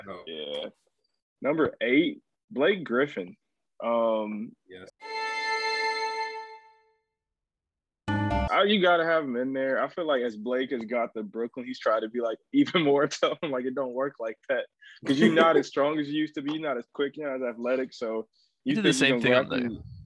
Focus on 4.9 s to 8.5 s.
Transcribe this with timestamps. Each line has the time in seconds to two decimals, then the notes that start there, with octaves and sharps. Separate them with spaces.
5.05 A4 C7
8.08 G#2 D4
8.30 C2 D4 F5